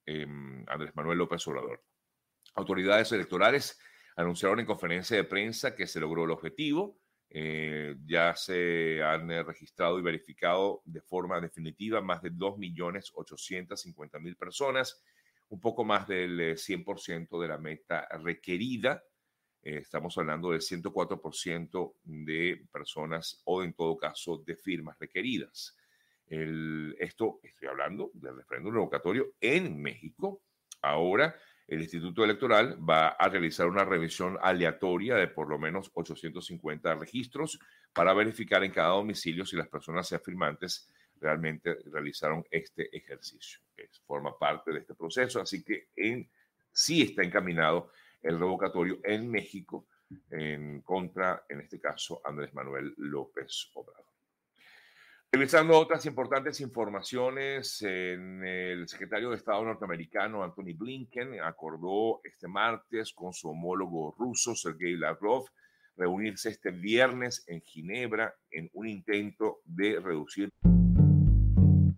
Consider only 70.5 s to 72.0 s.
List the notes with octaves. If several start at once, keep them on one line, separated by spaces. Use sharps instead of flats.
G#1 F3
F#2 D3
G#1
F#2 D3